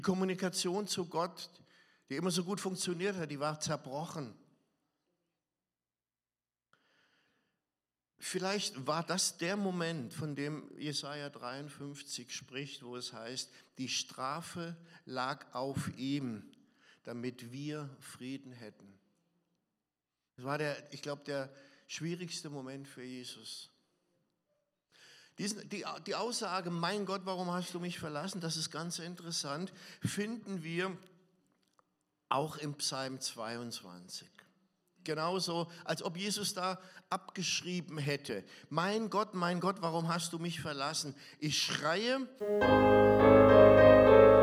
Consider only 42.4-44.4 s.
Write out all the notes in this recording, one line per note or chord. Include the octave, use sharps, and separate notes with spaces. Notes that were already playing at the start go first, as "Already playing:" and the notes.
Already playing: G#3
G#1 G#4 C5
G#3
G#1 A4 C#5
G#3 C5 D#5
G#1 C5 D#5
D#5
G#3 A4 C#5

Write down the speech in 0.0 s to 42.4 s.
Kommunikation zu Gott, die immer so gut funktioniert hat, die war zerbrochen. Vielleicht war das der Moment, von dem Jesaja 53 spricht, wo es heißt, die Strafe lag auf ihm, damit wir Frieden hätten. Das war der, ich glaube, der schwierigste Moment für Jesus. Diesen, die, die Aussage, mein Gott, warum hast du mich verlassen, das ist ganz interessant, finden wir auch im Psalm 22. Genauso, als ob Jesus da abgeschrieben hätte. Mein Gott, mein Gott, warum hast du mich verlassen? Ich schreie,